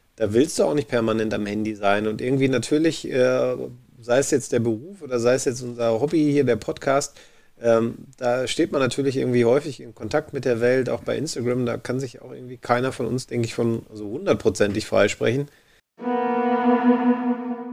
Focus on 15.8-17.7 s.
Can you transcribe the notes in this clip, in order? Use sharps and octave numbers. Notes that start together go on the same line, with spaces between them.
A#3 B3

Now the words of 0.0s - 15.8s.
da willst du auch nicht permanent am Handy sein. Und irgendwie natürlich, äh, sei es jetzt der Beruf oder sei es jetzt unser Hobby hier, der Podcast, ähm, da steht man natürlich irgendwie häufig in Kontakt mit der Welt, auch bei Instagram. Da kann sich auch irgendwie keiner von uns, denke ich, von so hundertprozentig freisprechen.